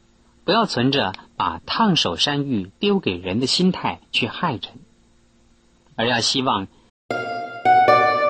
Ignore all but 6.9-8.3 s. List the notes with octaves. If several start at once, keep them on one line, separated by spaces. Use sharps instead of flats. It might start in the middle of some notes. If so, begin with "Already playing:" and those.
F5
F#5
D5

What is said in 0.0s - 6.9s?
不要存着把烫手山芋丢给人的心态去害人，而要希望。